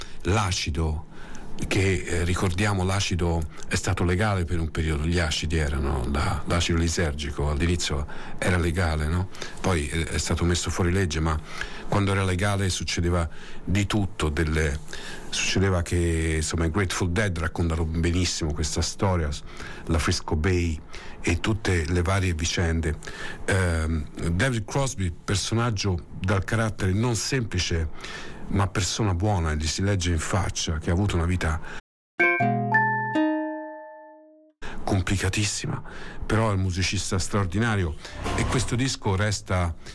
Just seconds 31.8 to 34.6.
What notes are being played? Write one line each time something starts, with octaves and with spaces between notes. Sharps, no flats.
F4 C5 G6 C#7 D7
B2 G#3 F5
A5 A6
D#4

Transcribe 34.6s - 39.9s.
complicatissima, però è un musicista straordinario e questo disco resta